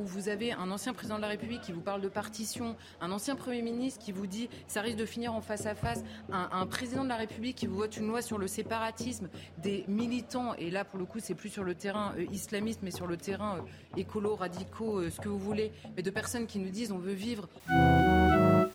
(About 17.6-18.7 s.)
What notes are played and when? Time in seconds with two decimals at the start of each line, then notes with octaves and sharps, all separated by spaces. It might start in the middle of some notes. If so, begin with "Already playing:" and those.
17.68 E2 C3 E3 F#5
17.99 D#2 D#3 F#3
18.30 G#2 D#3 F#3 E5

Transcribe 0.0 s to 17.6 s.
vous avez un ancien président de la République qui vous parle de partition, un ancien Premier ministre qui vous dit ça risque de finir en face à face, un, président de la République qui vous vote une loi sur le séparatisme, des militants, et là pour le coup c'est plus sur le terrain islamiste mais sur le terrain écolo, radicaux, ce que vous voulez, mais de personnes qui nous disent on veut vivre